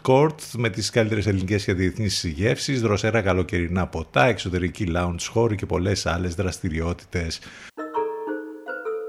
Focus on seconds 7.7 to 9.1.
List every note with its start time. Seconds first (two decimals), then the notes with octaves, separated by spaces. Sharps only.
7.77 D#4 A#4 D#5 E6
7.94 G#4 A4 D5 A#5 C#6 E6
8.27 D#4 G#4 C5
8.66 B4 C5 F5
8.85 A4 E6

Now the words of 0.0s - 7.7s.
court με τις καλύτερες ελληνικές και διεθνείς γεύσεις, δροσερά καλοκαιρινά ποτά, εξωτερική lounge χώροι και πολλές άλλες δραστηριότητες.